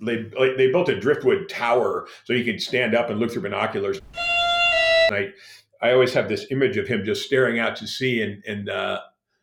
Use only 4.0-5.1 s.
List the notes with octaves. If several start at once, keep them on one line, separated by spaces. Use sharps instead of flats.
F5
E5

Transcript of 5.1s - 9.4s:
And I I always have this image of him just staring out to sea and and uh,